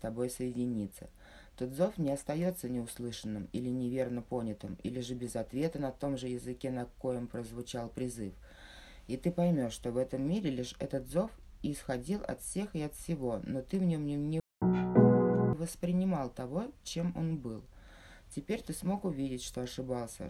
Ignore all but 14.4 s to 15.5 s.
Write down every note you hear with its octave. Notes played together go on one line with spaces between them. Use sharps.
B1
B2 G#3 B3